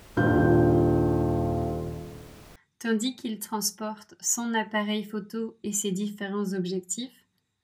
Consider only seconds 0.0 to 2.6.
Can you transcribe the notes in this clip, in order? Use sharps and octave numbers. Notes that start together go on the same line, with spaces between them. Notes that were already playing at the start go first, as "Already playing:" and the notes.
D#1 G2 F4 G6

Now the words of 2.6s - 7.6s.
tandis qu'il transporte son appareil photo et ses différents objectifs,